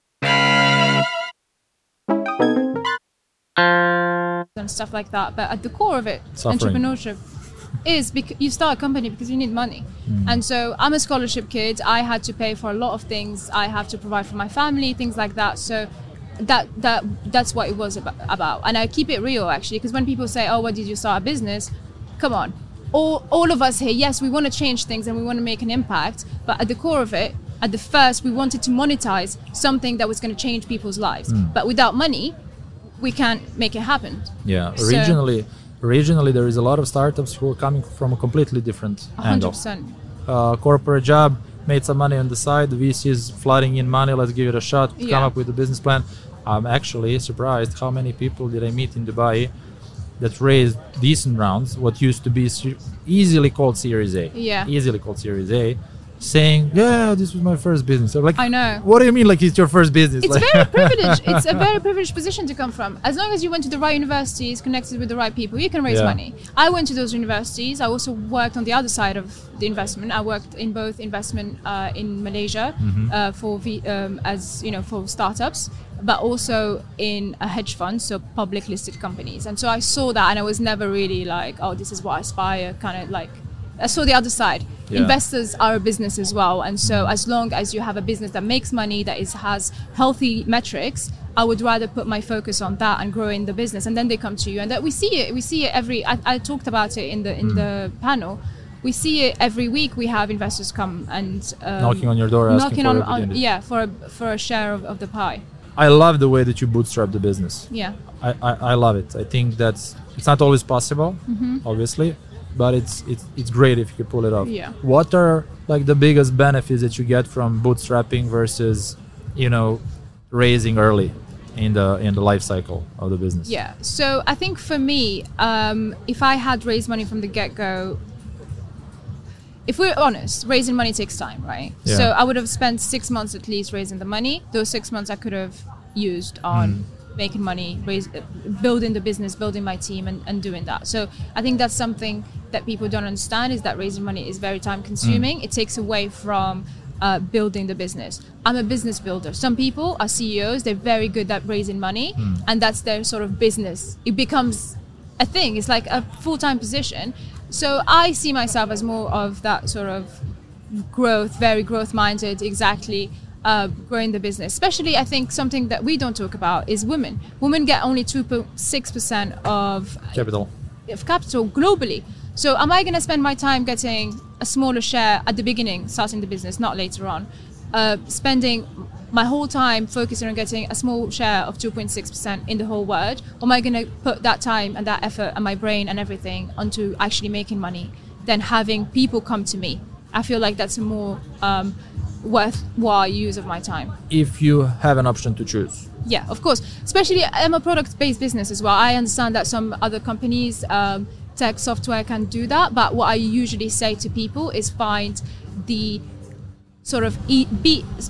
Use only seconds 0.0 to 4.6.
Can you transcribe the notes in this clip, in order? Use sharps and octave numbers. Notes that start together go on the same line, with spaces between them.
C#2 F5 B5 F6
G#3 C#4 E4
G5 D#6
C3 B3 D#4 A4 G#6
C4
G1 A#4
B5 C6 F#6 A6
F3